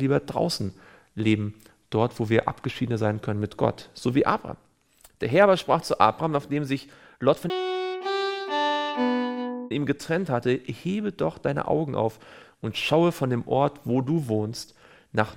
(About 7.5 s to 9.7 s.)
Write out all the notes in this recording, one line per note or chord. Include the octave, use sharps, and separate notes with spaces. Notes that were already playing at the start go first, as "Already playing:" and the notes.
Already playing: F#4
G4
D4
B3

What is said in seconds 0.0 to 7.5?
lieber draußen leben, dort, wo wir abgeschieden sein können mit Gott, so wie Abraham. Der Herr aber sprach zu Abraham, nachdem sich Lot von